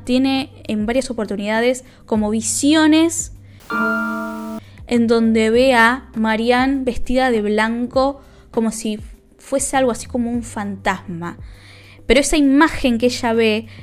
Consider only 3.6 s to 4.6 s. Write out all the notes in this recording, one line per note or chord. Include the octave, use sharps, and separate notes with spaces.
A3 D#4 A4 D6 F6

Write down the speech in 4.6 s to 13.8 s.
en donde ve a Marianne vestida de blanco como si fuese algo así como un fantasma. Pero esa imagen que ella ve